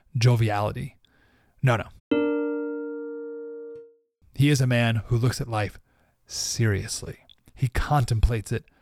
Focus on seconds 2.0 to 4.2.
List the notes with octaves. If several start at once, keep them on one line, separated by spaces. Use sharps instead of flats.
D4 A#4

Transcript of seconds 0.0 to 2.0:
joviality. No, no.